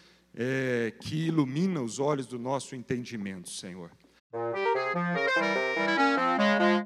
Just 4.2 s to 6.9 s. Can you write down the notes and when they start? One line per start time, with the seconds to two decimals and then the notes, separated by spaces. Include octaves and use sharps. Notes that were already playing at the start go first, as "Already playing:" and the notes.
4.33 A#2
4.54 G3 G4
4.66 A#4
4.74 C3 G#4
4.95 F3
5.15 C#3 A#4
5.28 C5
5.36 E3 G3 A#4
5.56 C3
5.77 E3 G3
5.87 E4
5.97 A#2 C#4
6.17 F3 C4
6.38 C#3 G#3
6.59 F3 G#3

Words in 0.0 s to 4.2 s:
é, que ilumina os olhos do nosso entendimento, Senhor.